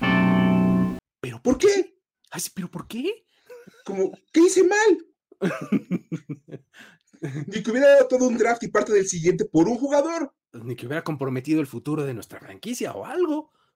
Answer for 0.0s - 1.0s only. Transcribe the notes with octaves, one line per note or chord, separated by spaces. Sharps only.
B1 F#2 C3 A3 A4 D5